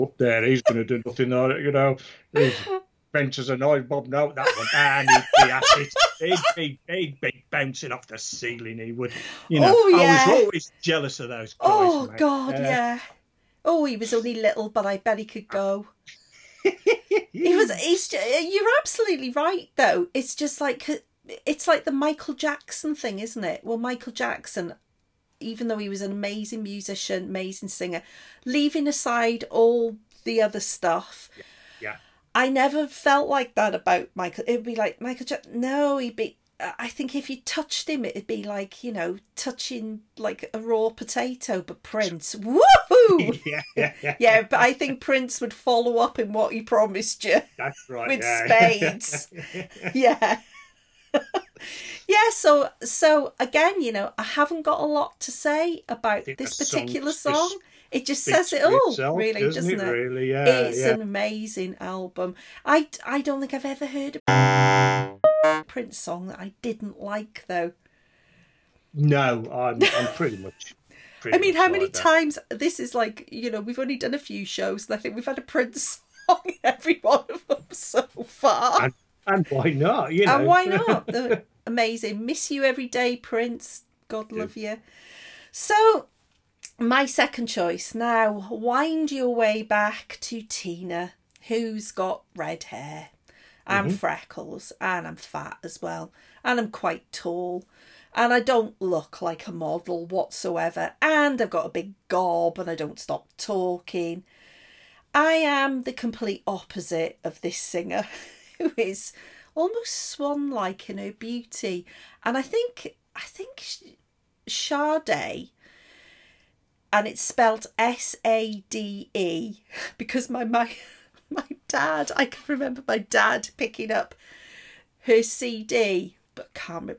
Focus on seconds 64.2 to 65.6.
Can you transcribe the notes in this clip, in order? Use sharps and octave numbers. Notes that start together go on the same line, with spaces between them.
G2 C3
D#5
D#3